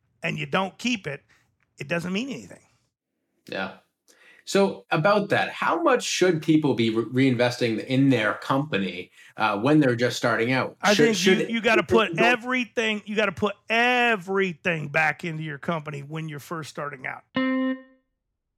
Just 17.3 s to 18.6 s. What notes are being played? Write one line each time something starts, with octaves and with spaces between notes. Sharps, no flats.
C4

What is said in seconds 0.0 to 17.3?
and you don't keep it, it doesn't mean anything. Yeah. So about that, how much should people be re- reinvesting in their company uh, when they're just starting out? I Should- think you, should- you got to put everything you got to put everything back into your company when you're first starting out.